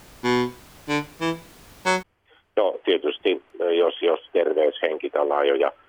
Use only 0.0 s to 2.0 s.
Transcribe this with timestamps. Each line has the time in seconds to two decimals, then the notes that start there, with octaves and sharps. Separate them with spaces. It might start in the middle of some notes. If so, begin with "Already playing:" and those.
0.24 B2
0.89 D3
1.21 E3
1.86 F#3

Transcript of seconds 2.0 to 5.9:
No tietysti jos, jos terveys, henki tai laajoja